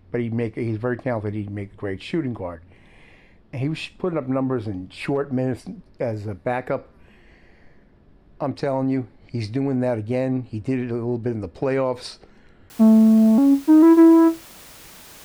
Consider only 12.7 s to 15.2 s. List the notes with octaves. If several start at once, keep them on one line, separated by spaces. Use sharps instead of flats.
A3
C#4
D#4
E4
E4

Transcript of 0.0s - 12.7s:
But he'd make he's very talented he'd make a great shooting guard he was putting up numbers in short minutes as a backup, I'm telling you, he's doing that again. He did it a little bit in the playoffs.